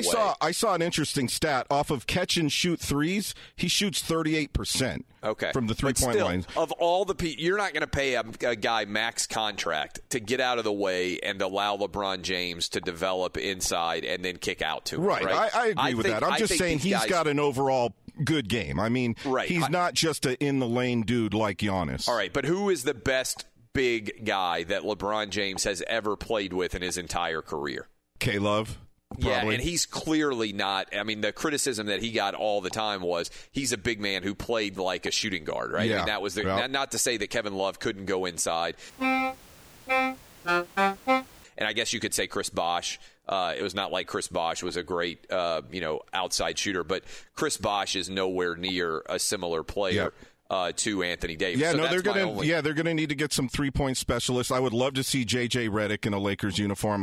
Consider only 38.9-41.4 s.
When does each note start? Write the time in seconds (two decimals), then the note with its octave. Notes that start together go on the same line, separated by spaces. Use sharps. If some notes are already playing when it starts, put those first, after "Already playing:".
38.99 C4
39.88 C4
40.47 F3
40.77 G3
41.07 C4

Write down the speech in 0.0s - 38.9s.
saw I saw an interesting stat off of catch and shoot threes. He shoots thirty eight percent. Okay, from the three point lines. Of all the pe- you're not going to pay a, a guy max contract to get out of the way and allow LeBron James to develop inside and then kick out to him. Right, right? I, I, agree I with think, that. I'm just saying he's guys, got an overall good game. I mean, right. he's not just an in the lane dude like Giannis. All right, but who is the best big guy that LeBron James has ever played with in his entire career? K Love. Probably. Yeah, and he's clearly not. I mean, the criticism that he got all the time was he's a big man who played like a shooting guard, right? Yeah. I mean, that was the, not, not, to say that Kevin Love couldn't go inside,